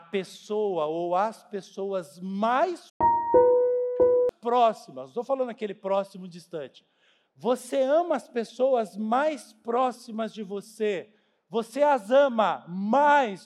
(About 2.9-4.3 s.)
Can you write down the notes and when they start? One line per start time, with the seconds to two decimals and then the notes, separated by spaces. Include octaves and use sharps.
3.01 A#5
3.34 B4
4.00 B4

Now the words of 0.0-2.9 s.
pessoa ou as pessoas mais